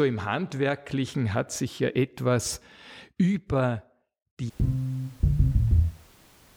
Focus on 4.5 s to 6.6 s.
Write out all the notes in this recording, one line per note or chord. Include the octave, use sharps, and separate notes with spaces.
C3
D3
C3
A2
E2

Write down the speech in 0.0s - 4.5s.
im Handwerklichen hat sich ja etwas über die